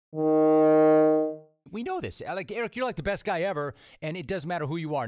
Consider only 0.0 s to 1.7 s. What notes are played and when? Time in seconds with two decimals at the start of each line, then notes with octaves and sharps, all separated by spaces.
0.15 D#3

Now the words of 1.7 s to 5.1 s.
We know this. Like Eric, you're like the best guy ever, and it doesn't matter who you are.